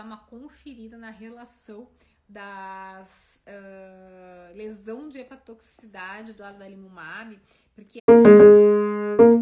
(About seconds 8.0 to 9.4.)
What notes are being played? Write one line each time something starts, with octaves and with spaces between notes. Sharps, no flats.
A#3
G#3
G#3
A#3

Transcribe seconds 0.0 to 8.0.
uma conferida na relação das uh, lesão de hepatotoxicidade do adalimumab, porque